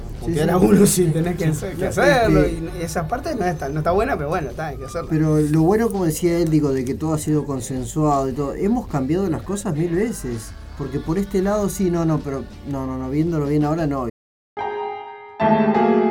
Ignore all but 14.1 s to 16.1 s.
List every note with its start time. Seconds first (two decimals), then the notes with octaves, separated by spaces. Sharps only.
14.57 G#4 G5 A#5
15.40 D#2 A2 G#3 G4 E5 A5
15.73 F#3 A3 A#3 G#4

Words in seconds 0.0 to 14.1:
Sí, sí. a uno si tenés que, hacer- que hacerlo. Y, y esa parte no está, no está buena, pero bueno, está, hay que hacerlo. Pero lo bueno, como decía él, digo, de que todo ha sido consensuado y todo. Hemos cambiado las cosas mil veces. porque por este lado sí, no, no, pero no, no, no, viéndolo bien ahora no.